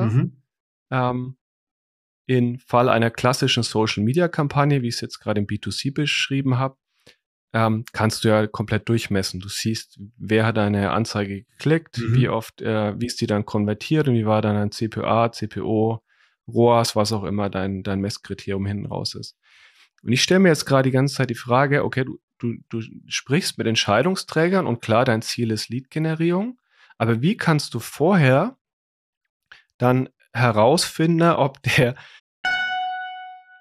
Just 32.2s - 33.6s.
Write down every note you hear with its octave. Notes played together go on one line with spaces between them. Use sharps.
F#5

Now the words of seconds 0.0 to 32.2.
Mhm. Ähm, in Fall einer klassischen Social-Media-Kampagne, wie ich es jetzt gerade im B2C beschrieben habe, ähm, kannst du ja komplett durchmessen. Du siehst, wer hat deine Anzeige geklickt, mhm. wie oft, äh, wie ist die dann konvertiert und wie war dann ein CPA, CPO, ROAS, was auch immer dein, dein Messkriterium hinten raus ist. Und ich stelle mir jetzt gerade die ganze Zeit die Frage, okay, du, du, du sprichst mit Entscheidungsträgern und klar, dein Ziel ist Lead-Generierung, aber wie kannst du vorher dann herausfinden, ob der,